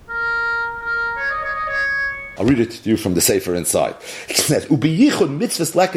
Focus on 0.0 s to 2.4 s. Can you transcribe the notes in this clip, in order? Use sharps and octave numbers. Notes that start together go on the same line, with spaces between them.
A#4
A#4
C#5
D#5
C#5
D#5
C#5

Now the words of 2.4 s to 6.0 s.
I'll read it to you from the Sefer inside. It says.